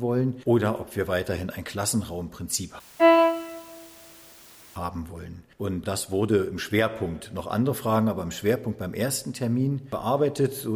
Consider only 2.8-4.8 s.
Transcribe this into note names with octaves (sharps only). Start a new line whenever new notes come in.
E4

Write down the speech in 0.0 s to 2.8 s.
wollen oder ob wir weiterhin ein Klassenraumprinzip